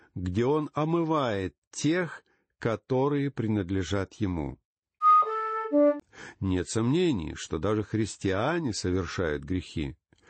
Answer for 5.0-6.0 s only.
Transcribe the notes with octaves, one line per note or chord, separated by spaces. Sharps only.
D#6
A4
D4